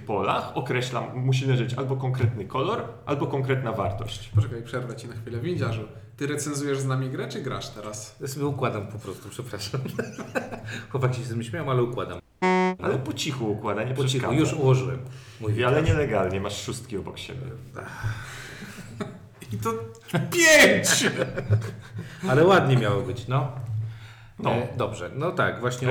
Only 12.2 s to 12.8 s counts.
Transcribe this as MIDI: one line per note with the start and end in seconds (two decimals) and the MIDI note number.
12.42 12.69 54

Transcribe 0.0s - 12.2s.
polach określa, musi leżeć albo konkretny kolor, albo konkretna wartość. Poczekaj, przerwę Ci na chwilę. Windziarzu, Ty recenzujesz z nami grę, czy grasz teraz? Ja sobie układam po prostu, przepraszam. Chłopaki się z tym śmieją, ale układam.